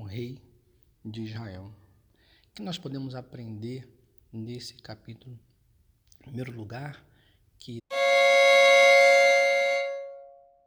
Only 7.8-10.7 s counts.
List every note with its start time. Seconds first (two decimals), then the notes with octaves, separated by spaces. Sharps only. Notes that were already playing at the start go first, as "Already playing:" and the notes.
7.94 C#5 F5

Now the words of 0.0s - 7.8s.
rei de Israel. O que nós podemos aprender nesse capítulo? Em primeiro lugar, que